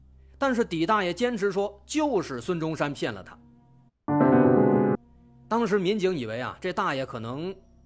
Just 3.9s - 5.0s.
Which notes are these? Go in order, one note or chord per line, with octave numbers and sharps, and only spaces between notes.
D3 D4
C3 C4
B2 B3
B2 B3
G#3
G#3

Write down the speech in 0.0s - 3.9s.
但是底大爷坚持说，就是孙中山骗了他。